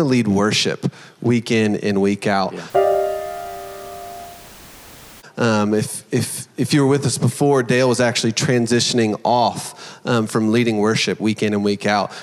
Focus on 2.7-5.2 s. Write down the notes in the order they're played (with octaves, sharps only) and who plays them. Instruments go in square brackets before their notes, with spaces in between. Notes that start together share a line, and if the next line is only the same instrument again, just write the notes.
[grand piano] G4 D5 D#5 F5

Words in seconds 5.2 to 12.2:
Um, if if if you were with us before, Dale was actually transitioning off um, from leading worship week in and week out.